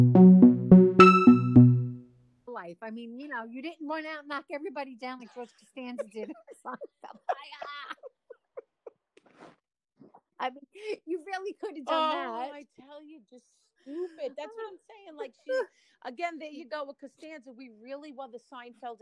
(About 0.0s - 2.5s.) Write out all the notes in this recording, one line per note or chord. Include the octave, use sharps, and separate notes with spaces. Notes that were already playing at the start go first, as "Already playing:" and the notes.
Already playing: B2
F#3
B2
F#3
F#3 E6
B2
B2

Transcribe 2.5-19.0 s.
life. I mean, you know, you didn't run out and knock everybody down like George Costanza did. I mean, you really could have done Oh, that. I tell you, just stupid. That's what I'm saying. Like she, again, there you go with Costanza. We really were the Seinfeld